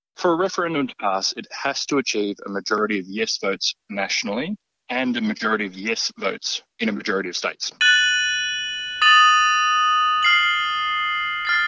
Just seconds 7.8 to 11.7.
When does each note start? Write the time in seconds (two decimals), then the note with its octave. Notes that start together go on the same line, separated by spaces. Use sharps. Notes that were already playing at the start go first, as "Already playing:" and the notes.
7.81 F#6 A6 D#7 F#7
9.02 D#6 A6 D#7 F#7
10.23 F6 C7 F#7
11.45 F6 A6 C7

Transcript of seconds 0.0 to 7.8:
For a referendum to pass, it has to achieve a majority of yes votes nationally and a majority of yes votes in a majority of states.